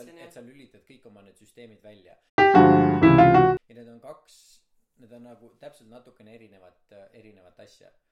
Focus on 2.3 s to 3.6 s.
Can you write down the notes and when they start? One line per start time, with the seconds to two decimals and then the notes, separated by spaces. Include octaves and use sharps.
2.38 G4
2.54 G2 D3 F3 G#3 F#4
3.02 C#2 C3 E3 E4
3.18 F4
3.34 F#4